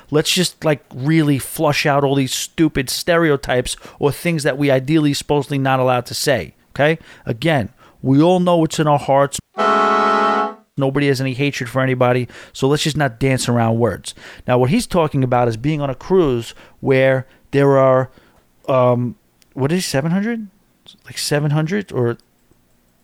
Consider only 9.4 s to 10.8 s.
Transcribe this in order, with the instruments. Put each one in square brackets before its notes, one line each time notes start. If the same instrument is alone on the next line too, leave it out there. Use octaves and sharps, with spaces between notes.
[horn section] G#3 A3 B3 C#4 F#4